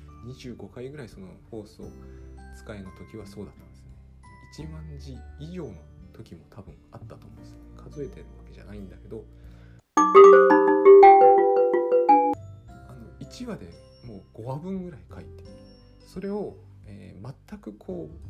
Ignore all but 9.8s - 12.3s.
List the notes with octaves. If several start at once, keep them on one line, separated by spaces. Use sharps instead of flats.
D#4 D6
G4 D#6
D6
C5
D#4 B5
D#4
G4
F4 G5
B4
F4
B4
F4
B4
D4 G#5